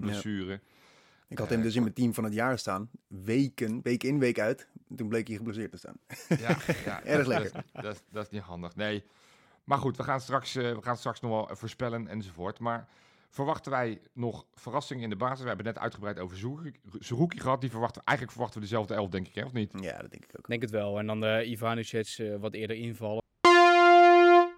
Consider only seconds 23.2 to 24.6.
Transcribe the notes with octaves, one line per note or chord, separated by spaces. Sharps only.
F4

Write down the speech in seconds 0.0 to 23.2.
blessure. Ik had hem dus in mijn team van het jaar staan. Weken, week in, week uit. Toen bleek hij geblesseerd te staan. Ja, ja Erg lekker. Dat, dat, dat is niet handig. Nee. Maar goed, we gaan straks, we gaan straks nog wel voorspellen enzovoort. Maar verwachten wij nog verrassingen in de basis? We hebben net uitgebreid over Zerouki- gehad. Die verwachten, eigenlijk verwachten we dezelfde elf, denk ik, hè, of niet? Ja, dat denk ik ook. Ik denk het wel. En dan de Ivanišec eh, wat eerder invallen.